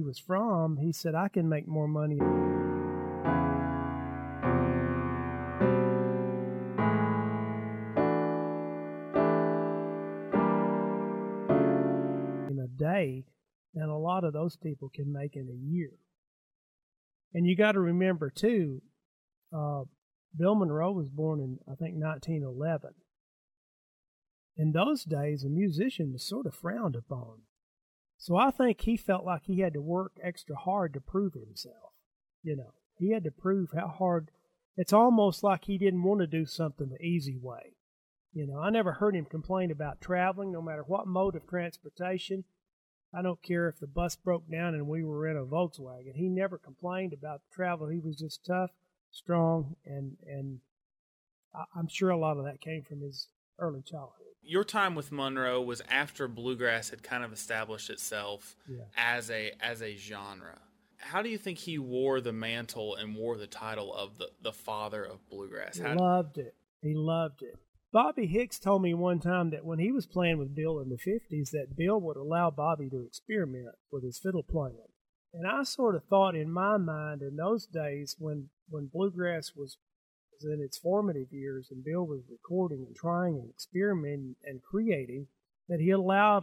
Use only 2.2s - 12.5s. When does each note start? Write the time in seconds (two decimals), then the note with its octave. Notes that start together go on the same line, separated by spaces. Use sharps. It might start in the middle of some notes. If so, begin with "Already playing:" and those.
Already playing: F2 D3 F#3 A#3
3.25 E2 C#3 E3
4.43 E2 C3 F3
5.60 B2 G3 C4
6.78 A2 E3 G#3
7.96 E3 A3 D4 F#4
9.14 E3 A3 D4 G4
10.32 E3 G3 A#3 D4 G4
11.49 C#3 F#3 A3 D4 F4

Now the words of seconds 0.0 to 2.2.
was from, he said I can make more money